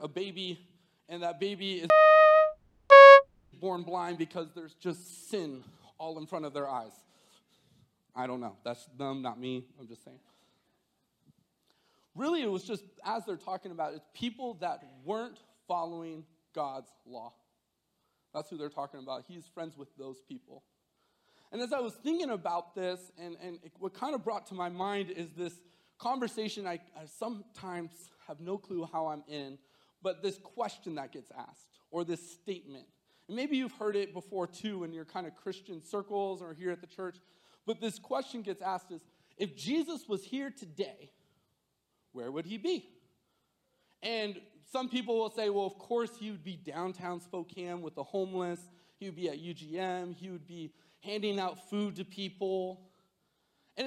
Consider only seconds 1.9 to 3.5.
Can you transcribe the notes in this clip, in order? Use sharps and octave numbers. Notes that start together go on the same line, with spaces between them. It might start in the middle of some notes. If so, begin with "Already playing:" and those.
Already playing: D#5
C#5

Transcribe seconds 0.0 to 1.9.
a baby, and that baby is